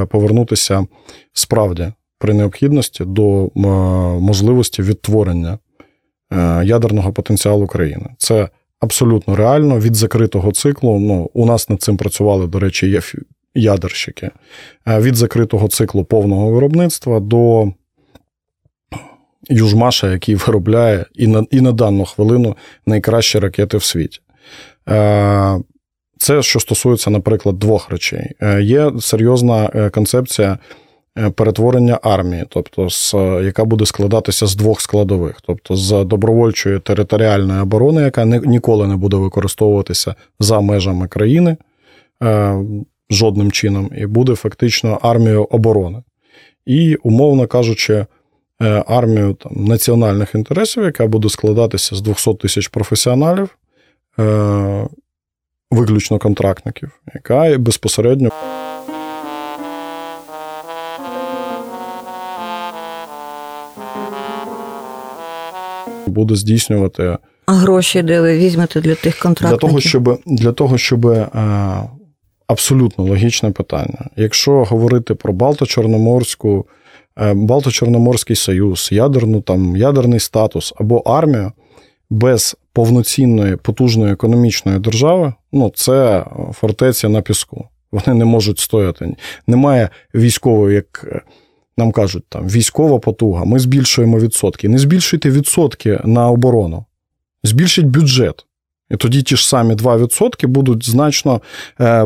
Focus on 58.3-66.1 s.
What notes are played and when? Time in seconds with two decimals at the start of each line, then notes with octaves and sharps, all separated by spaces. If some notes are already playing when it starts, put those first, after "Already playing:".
Already playing: D#3
58.42 C4
58.88 D#3 D#4
59.23 D3 D#4
59.58 E3 D4
60.28 D#3
60.63 E3
60.98 F3 C#4
61.07 B3
61.15 C4
61.32 B3
61.50 A#3
61.68 F#3
62.03 F#3
62.37 F3 A3
62.72 E3
63.07 D3
63.76 C3 G#3
63.95 G#3
64.00 G3
64.12 C#3
64.24 A3
64.47 C#3 A#3
64.82 C3
65.16 E3
65.51 F#3
65.87 A#3